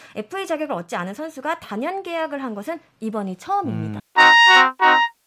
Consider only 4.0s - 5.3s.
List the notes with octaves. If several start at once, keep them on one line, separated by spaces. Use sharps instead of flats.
C4 D#4 F#4 A#5
C4 F#4
C4 D#4 F#4 A#5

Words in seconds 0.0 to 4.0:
FA 자격을 얻지 않은 선수가 단연 계약을 한 것은 이번이 처음입니다.